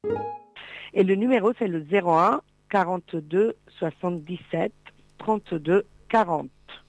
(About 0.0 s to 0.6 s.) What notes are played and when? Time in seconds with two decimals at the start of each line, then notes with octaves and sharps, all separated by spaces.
0.04 G#4
0.10 A#4
0.16 G#5